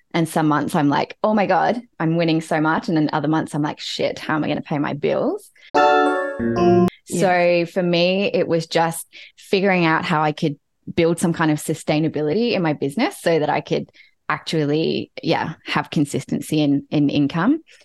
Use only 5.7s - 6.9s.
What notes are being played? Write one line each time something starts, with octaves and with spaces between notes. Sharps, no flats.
D4 F#4 A4 E6 F6 A6
C#5
A#2
A#2 F#3 F4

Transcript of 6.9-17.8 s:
Yeah. So for me, it was just figuring out how I could build some kind of sustainability in my business so that I could actually, yeah, have consistency in in income.